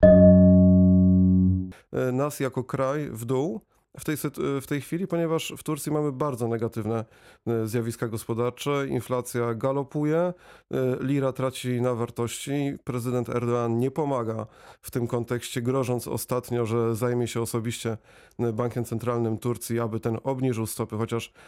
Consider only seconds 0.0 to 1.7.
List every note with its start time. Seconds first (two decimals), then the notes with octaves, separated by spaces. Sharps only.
0.03 F#2 D#5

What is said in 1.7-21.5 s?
e, nas jako kraj w dół w tej, w tej chwili, ponieważ w Turcji mamy bardzo negatywne e, zjawiska gospodarcze, inflacja galopuje, e, lira traci na wartości, prezydent Erdoğan nie pomaga w tym kontekście, grożąc ostatnio, że zajmie się osobiście e, Bankiem Centralnym Turcji, aby ten obniżył stopy, chociaż